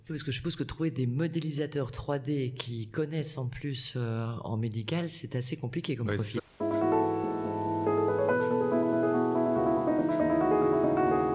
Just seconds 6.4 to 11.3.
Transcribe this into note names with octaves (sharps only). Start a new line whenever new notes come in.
G#2 E4
E4
E3 F#4
A4
E3
G#2
G#2
E3
G#2 G#4
A4
E3 B4
C#5
B2 B4
A4
B2 A4
G#4
B2 E4
E4
B2 E4
G#4
B2 F#4
B2 E4
E4
C#2 F#4
E4
C#2 E4
D#4
E3 D#4
E4
D#2 D#4
E4
E3 F#4
G#4
C#3 F#4
E4
C#3 D#4
F#4
D#2
G#4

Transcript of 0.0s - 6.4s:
Parce que je suppose que trouver des modélisateurs 3D qui connaissent en plus euh, en médical, c'est assez compliqué comme Ouais, c'est profil.